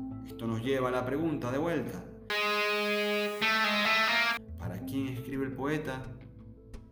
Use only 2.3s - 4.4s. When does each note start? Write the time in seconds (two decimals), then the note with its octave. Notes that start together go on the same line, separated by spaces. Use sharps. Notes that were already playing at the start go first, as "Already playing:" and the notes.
Already playing: G#3
3.42 A3
3.65 G#3
3.85 A3
4.07 A#3